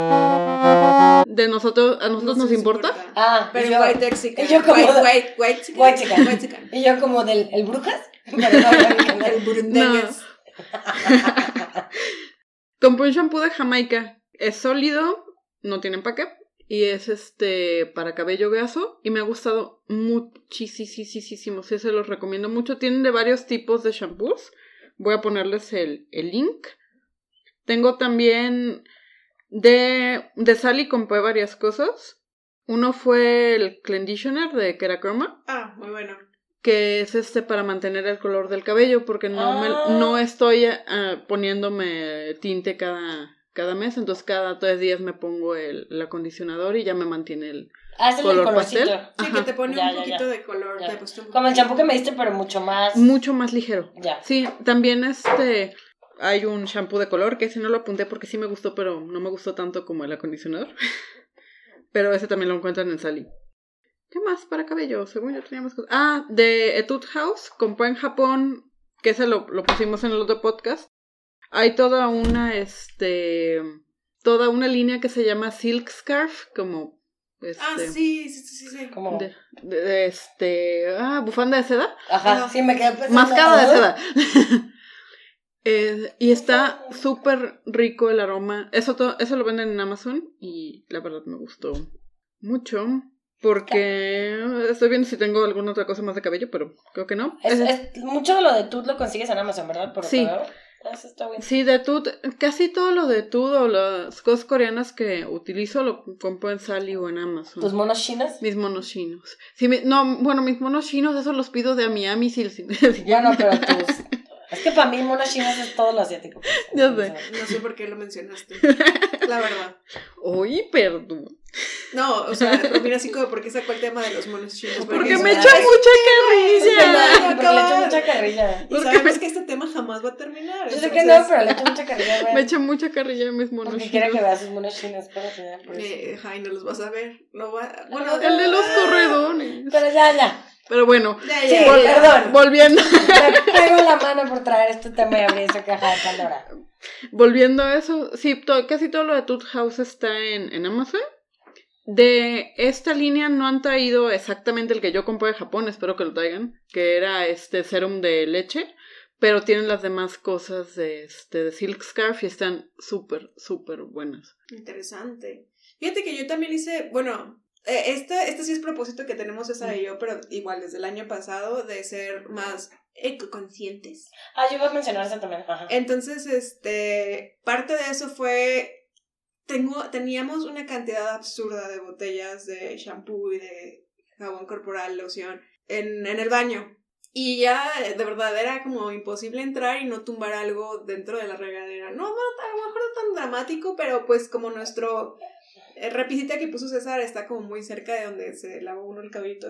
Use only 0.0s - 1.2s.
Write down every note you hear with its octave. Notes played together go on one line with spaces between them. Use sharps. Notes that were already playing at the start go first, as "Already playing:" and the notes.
Already playing: E3
C#4
F3
C4
F3
C#4
F#3